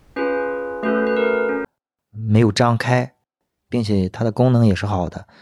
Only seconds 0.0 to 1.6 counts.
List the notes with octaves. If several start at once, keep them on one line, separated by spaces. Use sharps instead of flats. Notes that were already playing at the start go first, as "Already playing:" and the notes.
C#4 F4 G#4 B4
A3 C#4 F#4 A4 B4
B4
A#4
C#4